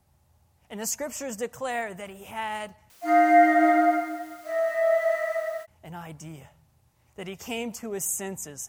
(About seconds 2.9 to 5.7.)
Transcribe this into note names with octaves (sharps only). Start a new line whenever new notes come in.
D#4 F5
D#5 E5